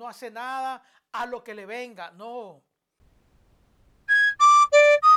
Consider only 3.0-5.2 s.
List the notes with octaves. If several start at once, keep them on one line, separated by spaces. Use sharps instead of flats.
G#6
D6
D5
D#6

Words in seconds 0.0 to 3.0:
no hace nada a lo que le venga. No.